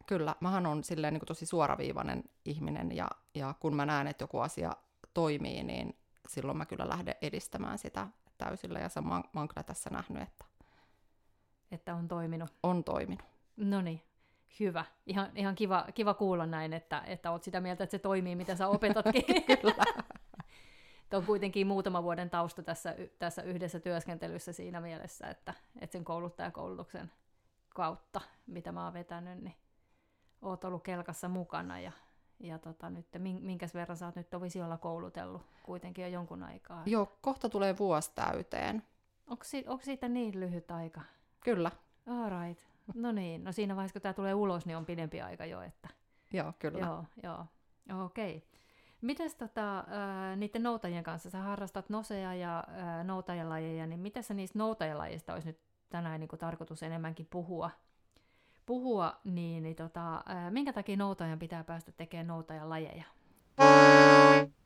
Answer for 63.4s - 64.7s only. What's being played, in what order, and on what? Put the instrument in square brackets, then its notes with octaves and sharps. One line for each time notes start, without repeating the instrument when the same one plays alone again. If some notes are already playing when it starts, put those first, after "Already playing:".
[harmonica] D3 C#4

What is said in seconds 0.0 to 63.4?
Kyllä, mähän on silleen niin kuin tosi suoraviivainen ihminen, ja, ja kun mä näen, että joku asia toimii, niin silloin mä kyllä lähden edistämään sitä täysillä. Ja se mä, mä oon kyllä tässä nähnyt, että Että on toiminut. on toiminut. No niin, hyvä. Ihan, ihan kiva, kiva kuulla näin, että, että oot sitä mieltä, että se toimii, mitä sä opetatkin. Kyllä. on kuitenkin muutama vuoden tausta tässä, tässä yhdessä työskentelyssä siinä mielessä, että, että sen kouluttajakoulutuksen kautta, mitä mä oon vetänyt, niin oot ollut kelkassa mukana ja, ja tota, nyt, min- minkäs verran sä oot nyt visiolla koulutellut kuitenkin jo jonkun aikaa. Joo, kohta tulee vuosi täyteen. Onko, si- onko siitä niin lyhyt aika? Kyllä, All right. No niin, no siinä vaiheessa kun tämä tulee ulos, niin on pidempi aika jo, että joo, kyllä. Joo, joo. Okei. Okay. Mites tota, äh, niiden noutajien kanssa, sä harrastat noseja ja äh, noutajalajeja, niin miten sä niistä noutajalajeista olisi nyt tänään niin tarkoitus enemmänkin puhua, puhua niin, niin tota, äh, minkä takia noutajan pitää päästä tekemään noutajalajeja?